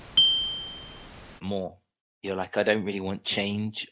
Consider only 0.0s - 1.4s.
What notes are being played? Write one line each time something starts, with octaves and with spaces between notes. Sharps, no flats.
G7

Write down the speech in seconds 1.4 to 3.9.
more. You're like, I don't really want change.